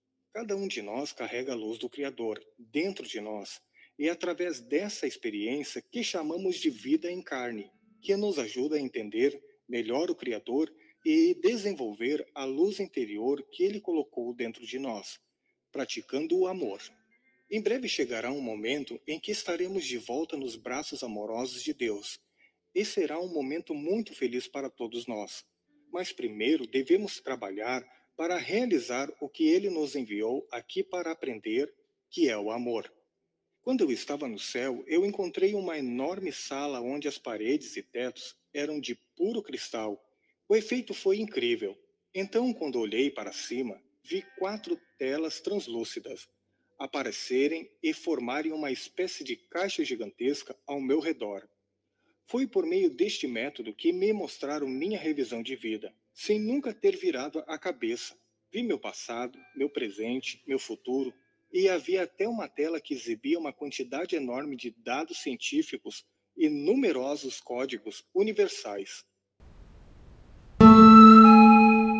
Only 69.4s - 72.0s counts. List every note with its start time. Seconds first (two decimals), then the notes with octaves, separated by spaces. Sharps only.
70.61 A3 E6
71.23 G#5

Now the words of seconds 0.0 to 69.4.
Cada um de nós carrega a luz do Criador dentro de nós, e é através dessa experiência que chamamos de vida em carne, que nos ajuda a entender melhor o Criador e desenvolver a luz interior que ele colocou dentro de nós praticando o amor. Em breve chegará um momento em que estaremos de volta nos braços amorosos de Deus. E será um momento muito feliz para todos nós. Mas primeiro devemos trabalhar para realizar o que ele nos enviou aqui para aprender, que é o amor. Quando eu estava no céu, eu encontrei uma enorme sala onde as paredes e tetos eram de puro cristal. O efeito foi incrível. Então, quando olhei para cima, vi quatro telas translúcidas aparecerem e formarem uma espécie de caixa gigantesca ao meu redor. Foi por meio deste método que me mostraram minha revisão de vida, sem nunca ter virado a cabeça. Vi meu passado, meu presente, meu futuro, e havia até uma tela que exibia uma quantidade enorme de dados científicos e numerosos códigos universais.